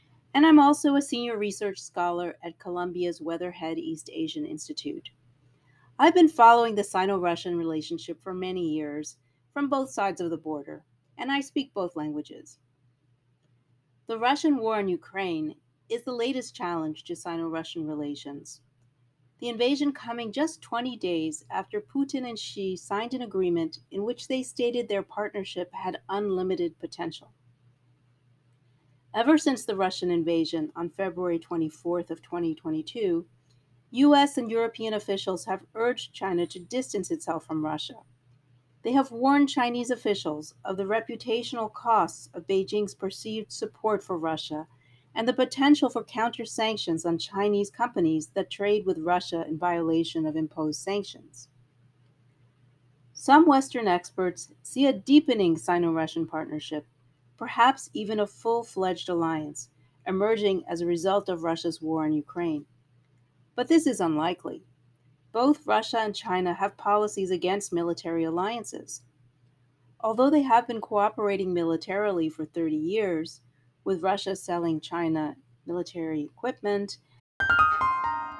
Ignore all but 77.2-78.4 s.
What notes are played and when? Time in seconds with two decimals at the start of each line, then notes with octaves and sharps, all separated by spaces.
77.40 G6
77.50 F6
77.59 D#6
77.81 C6
78.04 A#5